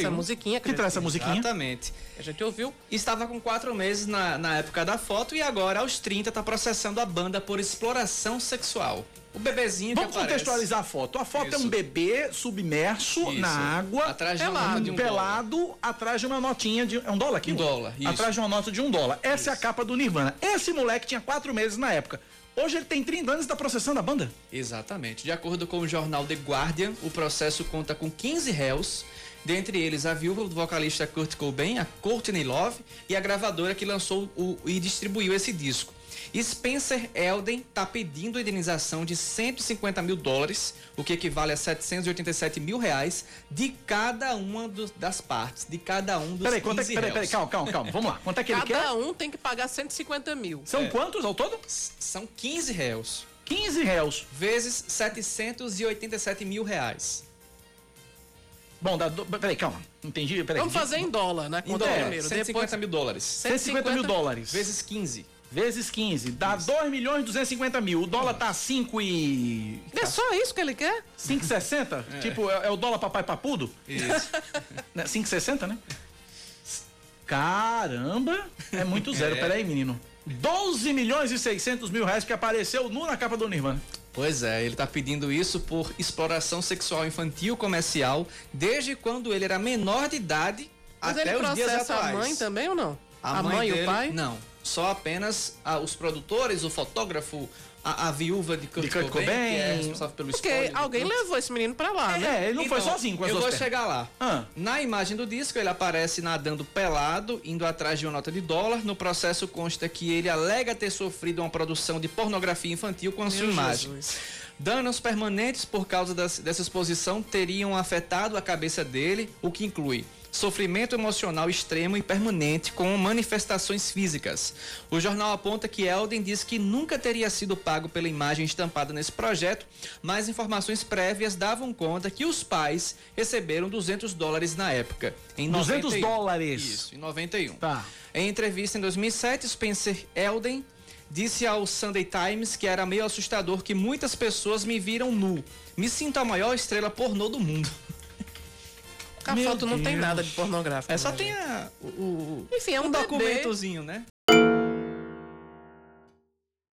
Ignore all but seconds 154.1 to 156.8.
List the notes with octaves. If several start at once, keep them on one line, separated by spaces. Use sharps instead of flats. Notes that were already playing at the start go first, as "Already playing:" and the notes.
D#2 E3 A4 F5 D7